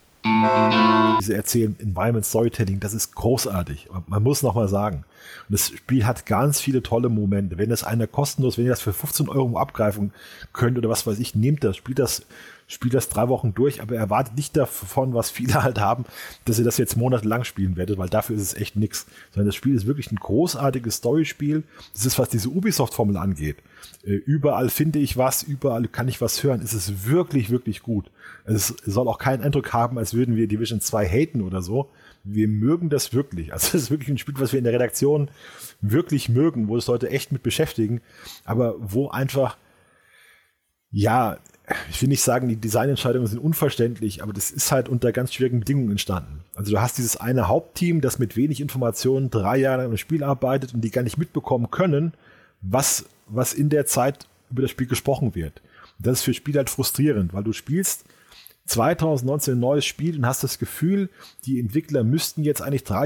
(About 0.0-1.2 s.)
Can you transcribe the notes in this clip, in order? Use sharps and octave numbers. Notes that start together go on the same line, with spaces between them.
A2 A5
F#4 C5 E5
A2
A2 A3 E4 F4
B5